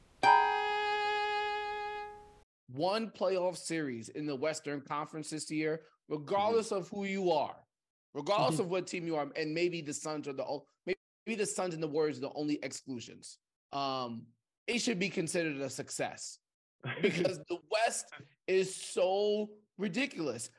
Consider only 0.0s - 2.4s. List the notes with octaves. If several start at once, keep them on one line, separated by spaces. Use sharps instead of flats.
G#4 G5 G#5 A#5 B5